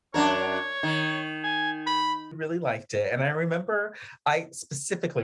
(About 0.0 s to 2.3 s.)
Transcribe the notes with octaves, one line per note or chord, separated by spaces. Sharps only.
F#2 D4 A#4 C#5
D#3
G#5
B5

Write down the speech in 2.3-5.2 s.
really liked it. And I remember, I specifically